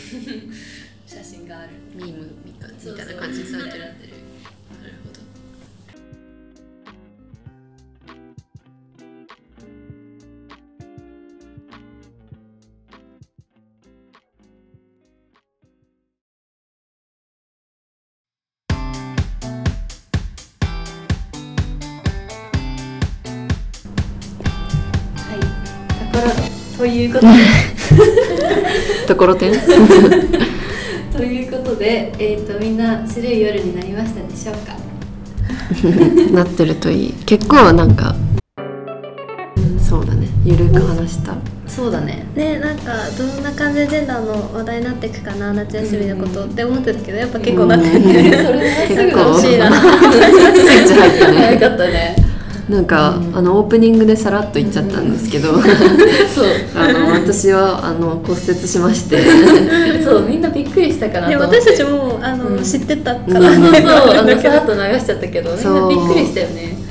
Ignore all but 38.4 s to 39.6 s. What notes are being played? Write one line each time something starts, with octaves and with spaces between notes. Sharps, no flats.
C#3 G3 B3 D5
E5
D5
C#5
A4
F#4